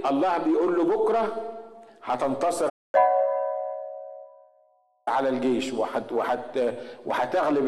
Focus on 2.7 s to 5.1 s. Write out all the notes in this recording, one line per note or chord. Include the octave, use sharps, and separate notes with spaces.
C#5 D#5 F#5 B5